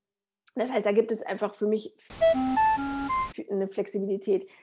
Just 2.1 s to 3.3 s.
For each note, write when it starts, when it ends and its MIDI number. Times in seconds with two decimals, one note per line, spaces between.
2.22 2.30 76
2.34 2.55 60
2.56 2.75 81
2.77 3.06 61
3.09 3.24 84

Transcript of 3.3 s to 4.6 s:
eine Flexibilität.